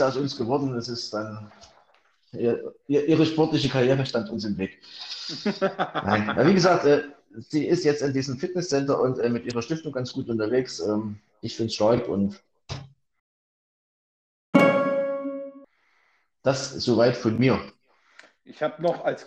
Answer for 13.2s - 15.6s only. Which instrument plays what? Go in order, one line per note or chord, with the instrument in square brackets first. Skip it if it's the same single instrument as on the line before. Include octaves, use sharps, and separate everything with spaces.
[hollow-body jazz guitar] C#4 C#5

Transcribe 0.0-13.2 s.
aus uns geworden. Es ist dann ihr, ihre sportliche Karriere stand uns im Weg. Nein. Ja, wie gesagt, äh, sie ist jetzt in diesem Fitnesscenter und äh, mit ihrer Stiftung ganz gut unterwegs. Ähm, ich finde es stark und